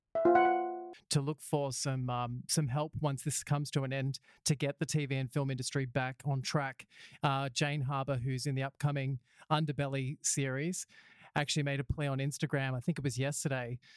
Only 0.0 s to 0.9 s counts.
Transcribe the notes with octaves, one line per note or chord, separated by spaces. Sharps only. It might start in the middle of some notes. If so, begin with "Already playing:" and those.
E5
F4
F#5
F#5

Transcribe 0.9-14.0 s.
to look for some um, some help once this comes to an end to get the TV and film industry back on track. Uh, Jane Harber, who's in the upcoming Underbelly series, actually made a plea on Instagram, I think it was yesterday,